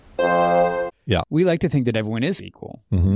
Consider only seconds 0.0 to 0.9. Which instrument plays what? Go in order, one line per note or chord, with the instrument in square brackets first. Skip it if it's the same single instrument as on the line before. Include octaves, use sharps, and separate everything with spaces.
[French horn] F2 [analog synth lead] C5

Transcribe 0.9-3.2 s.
Yeah. we like to think that everyone is equal. Mhm.